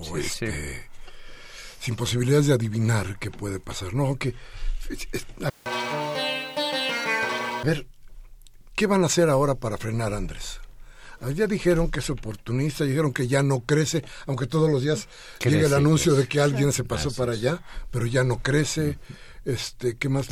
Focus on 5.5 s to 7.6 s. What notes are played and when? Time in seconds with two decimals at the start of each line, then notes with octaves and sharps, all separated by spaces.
5.66 A#2
5.90 D3
6.15 C4
6.57 D4
6.73 C4
6.89 A#3
7.06 A3
7.23 A#2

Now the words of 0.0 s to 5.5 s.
Sí, sí. este, sin posibilidades de adivinar qué puede pasar. No, que, a